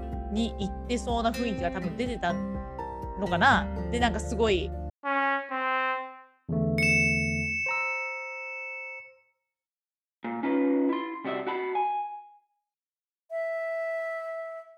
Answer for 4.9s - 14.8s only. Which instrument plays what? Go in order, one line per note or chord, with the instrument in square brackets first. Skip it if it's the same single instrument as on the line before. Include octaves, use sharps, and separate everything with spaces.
[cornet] C#4
C4
[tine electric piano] E2 D3 A3
[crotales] C#7 E7
[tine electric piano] C5 A#5 E6
[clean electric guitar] A#2
C#4 D#4 F4 B4
E4 C6
C3 G3 F#4 D#5 E5
F#4 F#5 A5 B5
G#5
[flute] E5